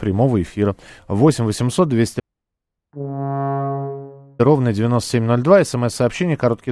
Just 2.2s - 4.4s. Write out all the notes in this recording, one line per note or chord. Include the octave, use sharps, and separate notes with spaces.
C#3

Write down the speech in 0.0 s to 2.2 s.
прямого эфира. 8 800 200